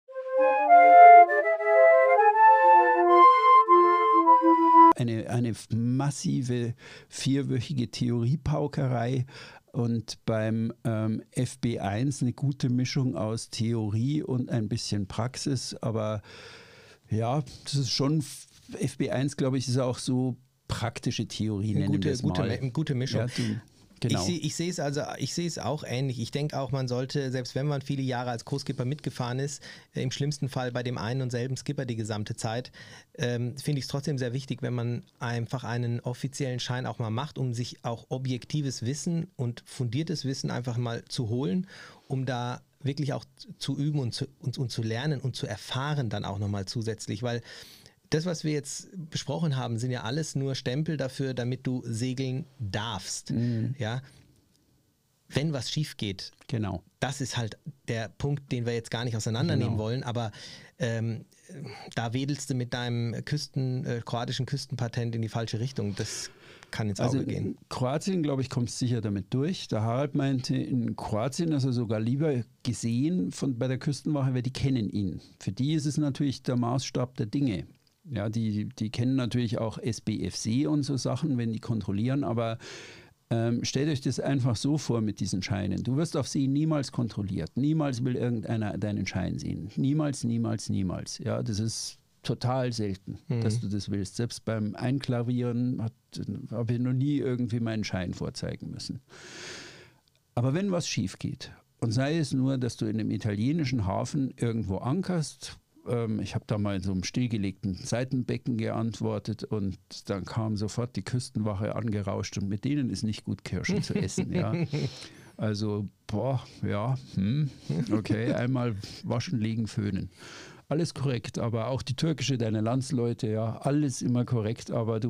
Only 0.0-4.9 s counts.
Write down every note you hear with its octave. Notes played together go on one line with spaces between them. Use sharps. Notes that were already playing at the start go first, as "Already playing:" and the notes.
C5
C5
D4 G#5
D4
C5 F5
A4
G#4
F4
G#4 D5
G#4 E5
G#4 E5
C5
C5
G#4
F5
A4 G#5
A4 A5
C5
F4
B4
F4
B4 C6
B4
A4
A4
F4 C6
A4
A4
E4
C5 B5
E4
E4
E4